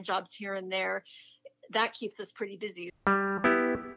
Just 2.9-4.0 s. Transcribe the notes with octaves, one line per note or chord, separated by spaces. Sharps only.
G3
B3 E4 G4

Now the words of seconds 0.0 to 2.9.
jobs here and there, that keeps us pretty busy.